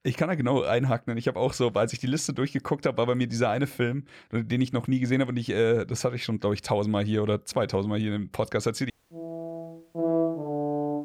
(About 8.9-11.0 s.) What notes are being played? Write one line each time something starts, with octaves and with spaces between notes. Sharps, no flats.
E3
E3
D3